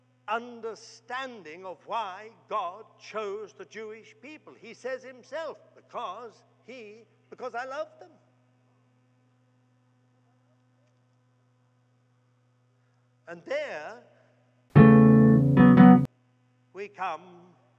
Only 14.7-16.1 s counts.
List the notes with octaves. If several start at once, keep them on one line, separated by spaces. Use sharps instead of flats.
E2 C#3 E3 A3
F#3 B3
F#3 B3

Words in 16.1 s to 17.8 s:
we come